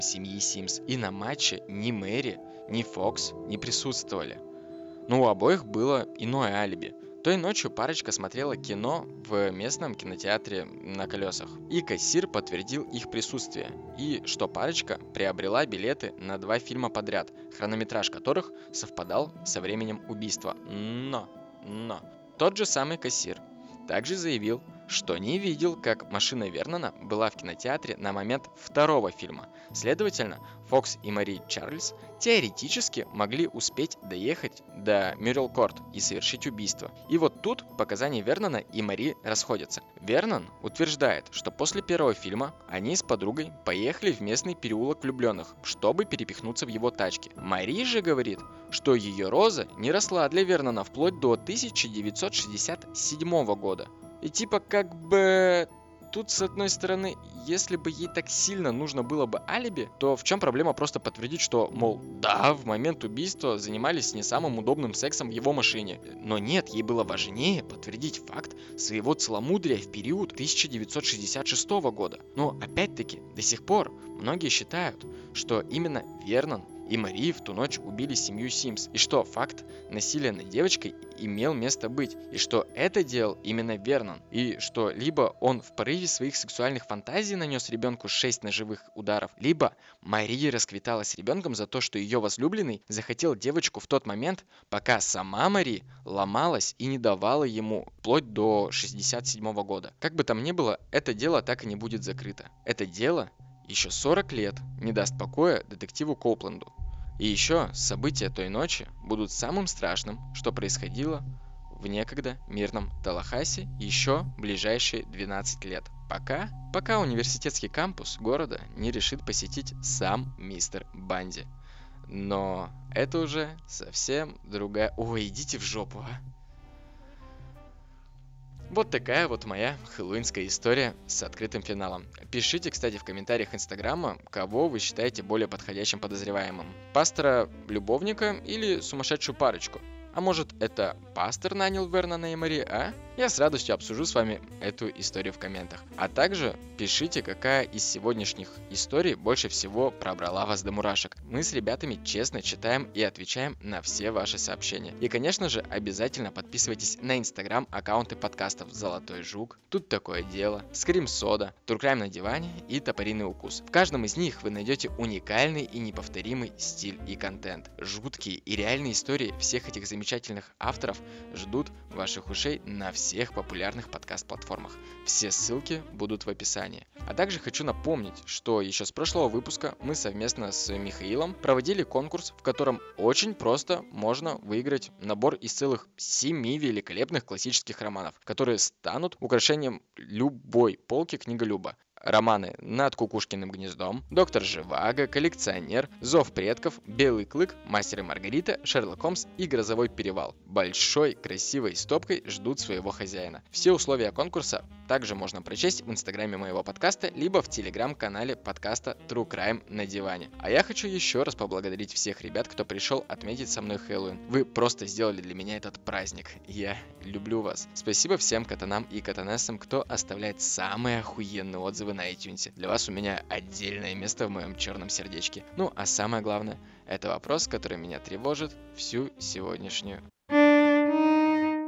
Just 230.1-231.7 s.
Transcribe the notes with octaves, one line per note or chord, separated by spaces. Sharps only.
D4
D#4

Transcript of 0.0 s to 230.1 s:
семьи Симс, и на матче ни Мэри, ни Фокс не присутствовали. Но у обоих было иное алиби. Той ночью парочка смотрела кино в местном кинотеатре на колесах. И кассир подтвердил их присутствие. И что парочка приобрела билеты на два фильма подряд, хронометраж которых совпадал со временем убийства. Но, но, тот же самый кассир также заявил, что не видел, как машина Вернона была в кинотеатре на момент второго фильма. Следовательно, Фокс и Мари Чарльз теоретически могли успеть доехать до Мюррелкорт и совершить убийство. И вот тут показания Вернона и Мари расходятся. Вернон утверждает, что после первого фильма они с подругой поехали в местный переулок влюбленных, чтобы перепихнуться в его тачке. Мари же говорит, что ее роза не росла для Вернона вплоть до 1967 года. И типа как бы тут, с одной стороны, если бы ей так сильно нужно было бы алиби, то в чем проблема просто подтвердить, что, мол, да, в момент убийства занимались не самым удобным сексом в его машине. Но нет, ей было важнее подтвердить факт своего целомудрия в период 1966 года. Но опять-таки, до сих пор многие считают, что именно Вернон и Мари в ту ночь убили семью Симс, и что факт насилия над девочкой имел место быть, и что это делал именно Вернон, и что либо он в порыве своих сексуальных фантазий нанес ребенку 6 ножевых ударов, либо Мария расквиталась с ребенком за то, что ее возлюбленный захотел девочку в тот момент, пока сама Мари ломалась и не давала ему вплоть до 67 года. Как бы там ни было, это дело так и не будет закрыто. Это дело еще 40 лет не даст покоя детективу Коупленду. И еще события той ночи будут самым страшным, что происходило в некогда мирном Талахасе еще ближайшие 12 лет. Пока, пока университетский кампус города не решит посетить сам мистер Банди. Но это уже совсем другая... Ой, идите в жопу, а. Вот такая вот моя хэллоуинская история с открытым финалом. Пишите, кстати, в комментариях Инстаграма, кого вы считаете более подходящим подозреваемым. Пастора, любовника или сумасшедшую парочку. А может это пастор нанял Вернона и Мари, а? Я с радостью обсужу с вами эту историю в комментах. А также пишите, какая из сегодняшних историй больше всего пробрала вас до мурашек. Мы с ребятами честно читаем и отвечаем на все ваши сообщения. И, конечно же, обязательно подписывайтесь на инстаграм аккаунты подкастов «Золотой жук», «Тут такое дело», «Скрим Сода», «Туркрайм на диване» и «Топориный укус». В каждом из них вы найдете уникальный и неповторимый стиль и контент. Жуткие и реальные истории всех этих замечательных замечательных авторов ждут ваших ушей на всех популярных подкаст-платформах. Все ссылки будут в описании. А также хочу напомнить, что еще с прошлого выпуска мы совместно с Михаилом проводили конкурс, в котором очень просто можно выиграть набор из целых семи великолепных классических романов, которые станут украшением любой полки книголюба романы «Над кукушкиным гнездом», «Доктор Живаго», «Коллекционер», «Зов предков», «Белый клык», «Мастер и Маргарита», «Шерлок Холмс» и «Грозовой перевал». Большой красивой стопкой ждут своего хозяина. Все условия конкурса также можно прочесть в инстаграме моего подкаста, либо в телеграм-канале подкаста True Crime на диване. А я хочу еще раз поблагодарить всех ребят, кто пришел отметить со мной Хэллоуин. Вы просто сделали для меня этот праздник. Я люблю вас. Спасибо всем катанам и катанессам, кто оставляет самые охуенные отзывы отзывы на iTunes. Для вас у меня отдельное место в моем черном сердечке. Ну, а самое главное, это вопрос, который меня тревожит всю сегодняшнюю